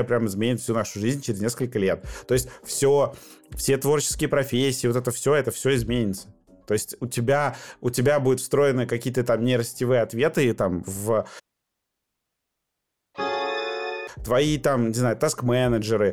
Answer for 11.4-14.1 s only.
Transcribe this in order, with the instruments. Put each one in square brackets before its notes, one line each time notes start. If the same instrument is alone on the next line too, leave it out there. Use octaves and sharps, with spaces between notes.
[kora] C#4 G#4 [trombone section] F4 F#4 A4 [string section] D#6 A6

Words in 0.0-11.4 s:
прям изменит всю нашу жизнь через несколько лет. То есть все, все творческие профессии, вот это все, это все изменится. То есть у тебя, у тебя будут встроены какие-то там нейросетевые ответы там в